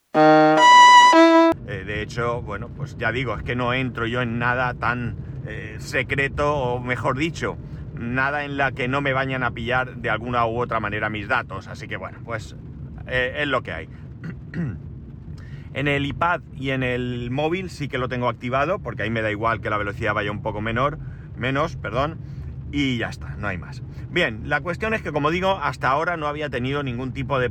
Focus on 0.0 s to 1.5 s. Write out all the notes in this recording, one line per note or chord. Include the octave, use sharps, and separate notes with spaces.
D#3
B5
E4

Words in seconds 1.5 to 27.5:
Eh, de hecho, bueno, pues ya digo, es que no entro yo en nada tan eh, secreto, o mejor dicho, nada en la que no me vayan a pillar de alguna u otra manera mis datos. Así que bueno, pues es lo que hay. En el iPad y en el móvil sí que lo tengo activado, porque ahí me da igual que la velocidad vaya un poco menor, menos, perdón, y ya está, no hay más. Bien, la cuestión es que como digo, hasta ahora no había tenido ningún tipo de